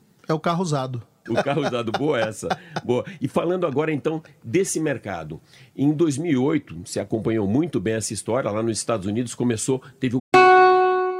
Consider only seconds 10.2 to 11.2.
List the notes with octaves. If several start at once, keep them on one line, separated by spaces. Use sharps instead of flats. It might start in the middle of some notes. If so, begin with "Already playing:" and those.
F#4